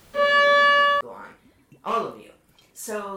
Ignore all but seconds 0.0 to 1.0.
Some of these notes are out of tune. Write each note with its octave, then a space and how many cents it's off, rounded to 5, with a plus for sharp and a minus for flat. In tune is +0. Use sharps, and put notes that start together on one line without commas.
D5 -40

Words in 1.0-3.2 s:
go on. All of you. So